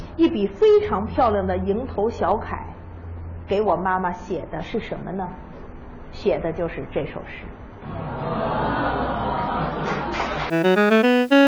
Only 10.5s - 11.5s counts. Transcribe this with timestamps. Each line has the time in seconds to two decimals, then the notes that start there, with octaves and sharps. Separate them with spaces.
10.51 E3
10.63 F#3
10.76 G#3
10.90 A3
11.03 B3
11.31 C#4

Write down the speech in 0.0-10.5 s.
一笔非常漂亮的蝇头小楷，给我妈妈写的是什么呢？写的就是这首诗。